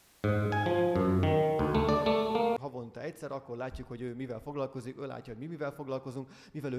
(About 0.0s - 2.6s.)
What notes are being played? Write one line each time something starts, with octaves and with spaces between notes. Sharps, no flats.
G#2
G#5
F3
F#2
D#3
D2
A3
D5
A3
A#3